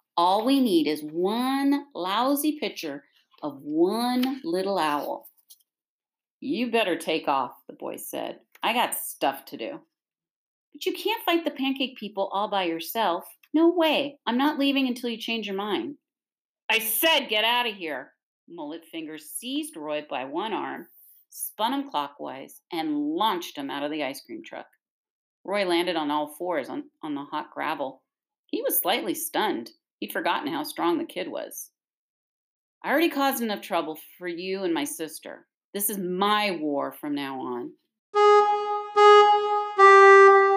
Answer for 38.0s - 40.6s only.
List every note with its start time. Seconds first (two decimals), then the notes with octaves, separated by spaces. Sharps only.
38.15 G#4
38.96 G#4
39.78 G4